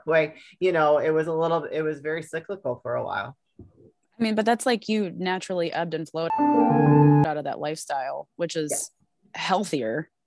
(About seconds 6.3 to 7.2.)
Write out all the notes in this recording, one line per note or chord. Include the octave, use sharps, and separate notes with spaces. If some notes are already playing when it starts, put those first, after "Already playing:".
Already playing: A5
D4
A#3
G5
D3 G#5
D3 A5
G#5